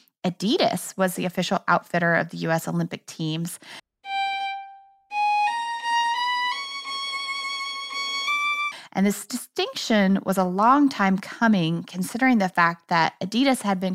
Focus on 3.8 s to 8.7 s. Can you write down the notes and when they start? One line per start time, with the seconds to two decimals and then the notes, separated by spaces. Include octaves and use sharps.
4.06 G5
5.12 G#5
5.47 A#5
5.82 A#5
6.16 B5
6.52 C#6
6.87 C#6
7.92 C#6
8.28 D6